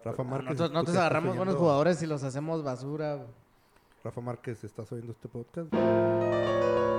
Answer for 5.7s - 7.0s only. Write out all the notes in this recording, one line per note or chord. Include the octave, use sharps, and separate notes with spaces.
A2 F3 A3 C4 A#4
D#5
D5
D5
C#5
B4
C#5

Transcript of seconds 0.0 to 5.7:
Rafa Márquez. Nosotros, ¿tú nosotros agarramos buenos jugadores y los hacemos basura. Rafa Márquez, ¿estás oyendo este podcast?